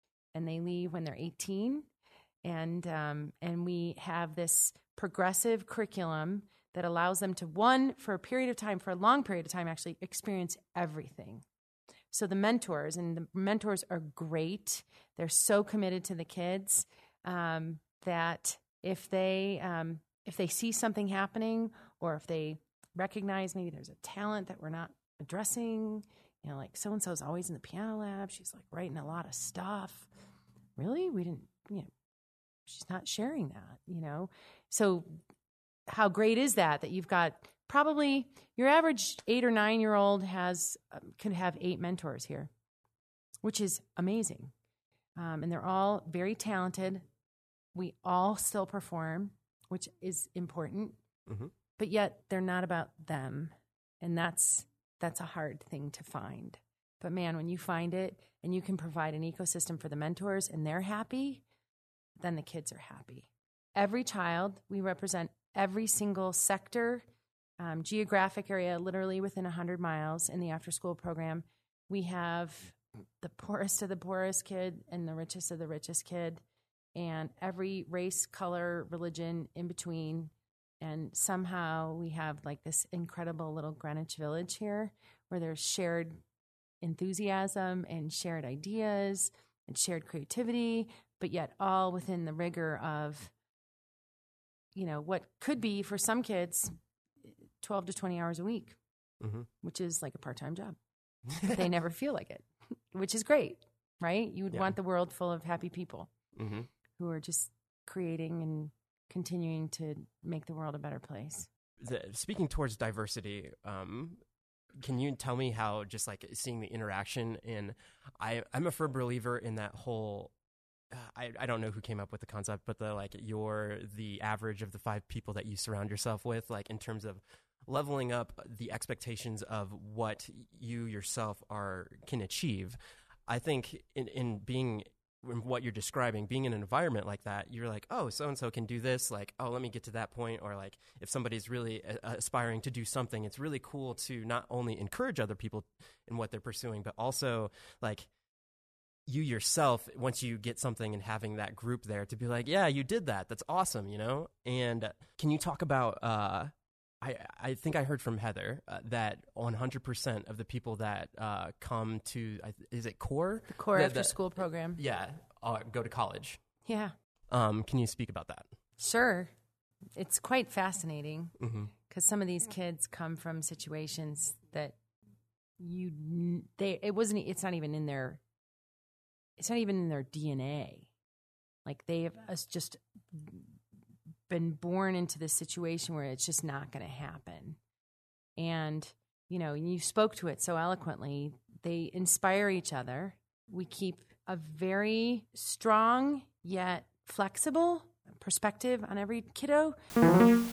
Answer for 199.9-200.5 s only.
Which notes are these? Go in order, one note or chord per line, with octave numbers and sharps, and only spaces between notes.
A#3
E3
F3
F#3
A#3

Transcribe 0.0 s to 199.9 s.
and they leave when they're 18 and um, and we have this progressive curriculum that allows them to one for a period of time for a long period of time actually experience everything. So the mentors and the mentors are great. They're so committed to the kids um, that if they um, if they see something happening or if they recognize maybe there's a talent that we're not addressing you know, like so and so is always in the piano lab. She's like writing a lot of stuff. Really? We didn't, you know, she's not sharing that, you know? So, how great is that? That you've got probably your average eight or nine year old has, um, can have eight mentors here, which is amazing. Um, and they're all very talented. We all still perform, which is important, mm-hmm. but yet they're not about them. And that's that's a hard thing to find. But man, when you find it and you can provide an ecosystem for the mentors and they're happy, then the kids are happy. Every child, we represent every single sector, um, geographic area, literally within 100 miles in the after school program. We have the poorest of the poorest kid and the richest of the richest kid, and every race, color, religion in between and somehow we have like this incredible little Greenwich Village here where there's shared enthusiasm and shared ideas and shared creativity, but yet all within the rigor of, you know, what could be for some kids 12 to 20 hours a week, mm-hmm. which is like a part time job. they never feel like it, which is great, right? You would yeah. want the world full of happy people mm-hmm. Who are just creating and continuing to make the world a better place. The, speaking towards diversity, um, can you tell me how just like seeing the interaction in I I'm a firm believer in that whole I, I don't know who came up with the concept, but the like you're the average of the five people that you surround yourself with, like in terms of leveling up the expectations of what you yourself are can achieve. I think in, in being in what you're describing, being in an environment like that, you're like, oh, so and so can do this. Like, oh, let me get to that point. Or like, if somebody's really uh, aspiring to do something, it's really cool to not only encourage other people in what they're pursuing, but also like you yourself once you get something and having that group there to be like yeah you did that that's awesome you know and can you talk about uh I, I think I heard from Heather uh, that 100% of the people that uh, come to, is it CORE? The CORE the, after the, school program. Yeah, uh, go to college. Yeah. Um, can you speak about that? Sure. It's quite fascinating because mm-hmm. some of these kids come from situations that you, they, it wasn't, it's not even in their it's not even in their DNA. Like they have just been born into this situation where it's just not going to happen. And, you know, you spoke to it so eloquently. They inspire each other. We keep a very strong yet flexible perspective on every kiddo